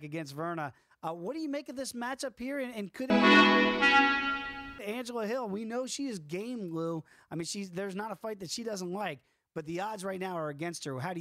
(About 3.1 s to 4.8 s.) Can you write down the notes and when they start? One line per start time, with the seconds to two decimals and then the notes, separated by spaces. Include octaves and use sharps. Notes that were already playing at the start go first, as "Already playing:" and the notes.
Already playing: G#3 B3 E4 G#4 B4
3.22 D4 F#4
3.81 C#4